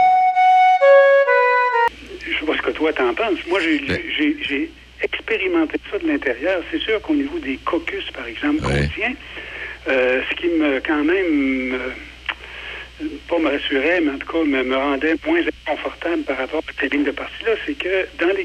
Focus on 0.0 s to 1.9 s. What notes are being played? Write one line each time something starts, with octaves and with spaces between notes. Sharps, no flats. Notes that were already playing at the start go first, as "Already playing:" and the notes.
Already playing: F#5
F#5
C#5
B4
A#4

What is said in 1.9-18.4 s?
je sais pas ce que toi t'en penses. Moi, j'ai j'ai- j'ai expérimenté ça de l'intérieur. C'est sûr qu'au niveau des caucus, par exemple, qu'on tient, euh, ce qui me, quand même, euh, pas me rassurait, mais en tout cas me, me rendait moins inconfortable par rapport à ces lignes de parti-là, c'est que dans les